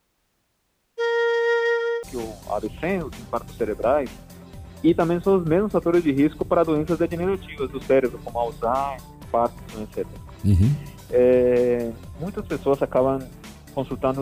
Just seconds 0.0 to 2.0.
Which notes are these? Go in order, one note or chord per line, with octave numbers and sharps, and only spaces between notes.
A#4